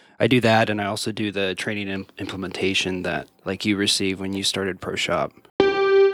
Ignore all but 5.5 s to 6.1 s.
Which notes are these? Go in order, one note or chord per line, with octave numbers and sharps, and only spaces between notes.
G4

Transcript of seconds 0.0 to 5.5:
I do that and I also do the training and implementation that like you receive when you started Pro Shop.